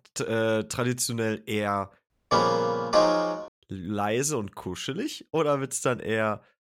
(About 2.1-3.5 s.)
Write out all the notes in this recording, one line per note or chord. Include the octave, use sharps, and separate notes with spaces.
A#2 C#3 F3 G3 A#3 B3
F3 F#3 G#3 D#4 F4 G4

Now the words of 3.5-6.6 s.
leise und kuschelig oder wird es dann eher